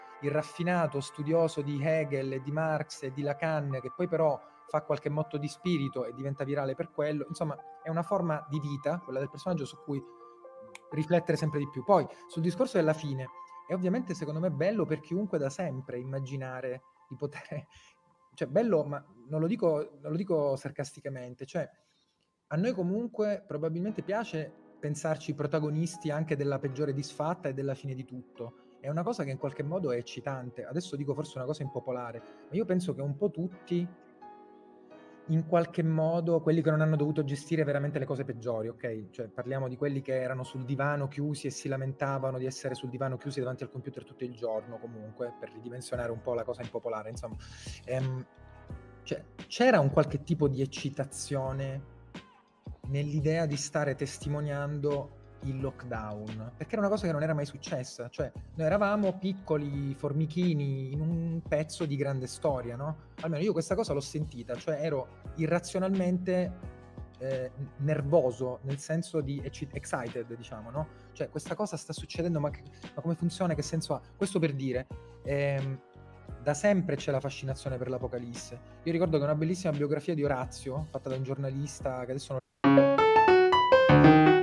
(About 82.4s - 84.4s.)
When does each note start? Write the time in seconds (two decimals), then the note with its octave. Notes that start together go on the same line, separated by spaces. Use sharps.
82.64 C#3
82.77 C#4
82.98 A4
83.16 A5
83.28 F#4
83.52 B5
83.72 C5
83.89 D2
84.04 D#3
84.26 F#4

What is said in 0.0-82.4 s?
il raffinato studioso di Hegel di Marx e di Lacan che poi però fa qualche motto di spirito e diventa virale per quello. Insomma, è una forma di vita, quella del personaggio, su cui riflettere sempre di più. Poi, sul discorso della fine, è ovviamente secondo me bello per chiunque da sempre immaginare di poter... Cioè, bello, ma non lo dico, non lo dico sarcasticamente, cioè, a noi comunque probabilmente piace pensarci protagonisti anche della peggiore disfatta e della fine di tutto. È una cosa che in qualche modo è eccitante. Adesso dico forse una cosa impopolare, ma io penso che un po' tutti in qualche modo quelli che non hanno dovuto gestire veramente le cose peggiori, ok? Cioè parliamo di quelli che erano sul divano chiusi e si lamentavano di essere sul divano chiusi davanti al computer tutto il giorno comunque, per ridimensionare un po' la cosa impopolare, insomma. Ehm, cioè, c'era un qualche tipo di eccitazione nell'idea di stare testimoniando il lockdown, perché era una cosa che non era mai successa, cioè noi eravamo piccoli formichini in un pezzo di grande storia, no? Almeno io questa cosa l'ho sentita, cioè ero irrazionalmente eh, nervoso, nel senso di excited, diciamo, no? Cioè questa cosa sta succedendo, ma, che, ma come funziona, che senso ha? Questo per dire, ehm, da sempre c'è la fascinazione per l'Apocalisse. Io ricordo che una bellissima biografia di Orazio, fatta da un giornalista che adesso non